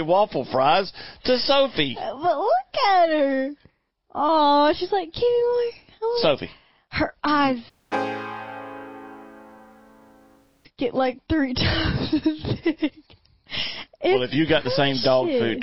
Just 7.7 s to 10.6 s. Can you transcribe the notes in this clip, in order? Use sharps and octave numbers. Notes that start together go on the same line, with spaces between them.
A2 C#4 G#4 C5 G5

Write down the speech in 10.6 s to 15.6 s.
get like three times as big. Well, if you got the same dog food